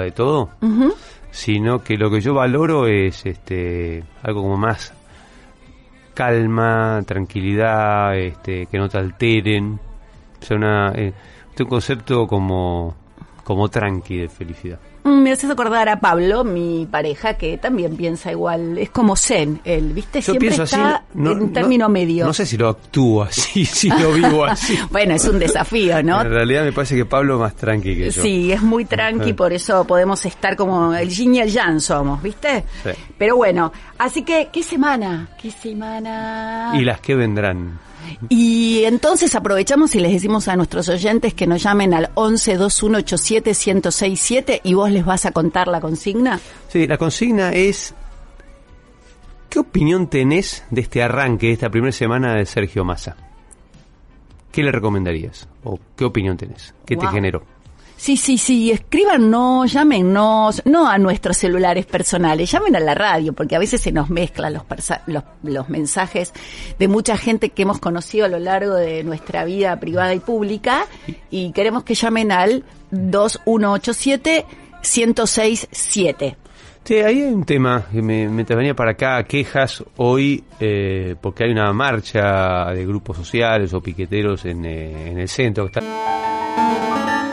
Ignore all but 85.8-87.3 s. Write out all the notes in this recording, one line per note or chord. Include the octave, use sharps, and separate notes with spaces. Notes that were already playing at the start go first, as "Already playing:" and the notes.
Already playing: A3 A5
G5
A5
A#5
A#3 A5
A3
G5
A3
D6
C#4
C#4 A6